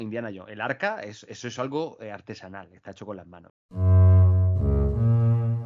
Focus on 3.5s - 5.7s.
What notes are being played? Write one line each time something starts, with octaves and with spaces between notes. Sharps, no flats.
F#2
C#2
A#2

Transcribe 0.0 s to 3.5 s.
Indiana Jones, el arca es, eso es algo eh, artesanal, está hecho con las manos,